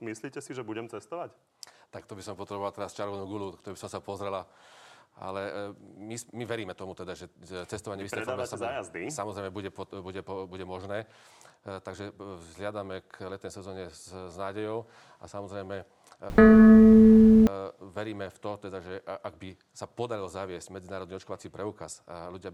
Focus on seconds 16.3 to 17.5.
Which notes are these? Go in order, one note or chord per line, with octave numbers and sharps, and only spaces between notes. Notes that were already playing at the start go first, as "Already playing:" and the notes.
A3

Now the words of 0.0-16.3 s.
Myslíte si, že budem cestovať? Tak to by som potreboval teraz čarovnú gulu, to by som sa pozrela. Ale e, my, my veríme tomu teda, že cestovanie v istej forme samozrejme, samozrejme bude, bude, bude možné. E, takže vzhľadáme k letnej sezóne s, s nádejou a samozrejme E,